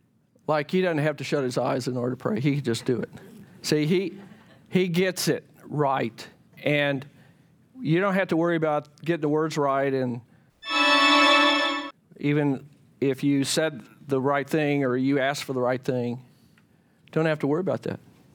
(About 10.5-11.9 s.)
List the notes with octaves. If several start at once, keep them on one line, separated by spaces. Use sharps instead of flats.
C#4 D4 E4 C#6 E6 A6